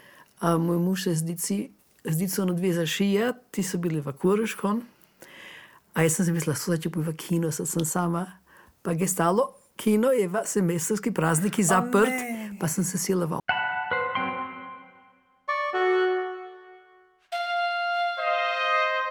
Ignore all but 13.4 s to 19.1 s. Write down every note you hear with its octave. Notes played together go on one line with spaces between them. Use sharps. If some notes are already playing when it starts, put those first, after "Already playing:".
F#5 A5 B5
B4 C5
F#3 C4 G5 C6
D5 C#6
F#4 A4
F5
C5 D#5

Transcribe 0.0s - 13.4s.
A moj muž je s dici, s dicom dvije za šija, ti su bili v Kuroškon. A jaz sem si mislila, da če bo v kino, sad sem sama. Pa je stalo, kino je v semestrski prazniki zaprt, oh, pa sem se sila v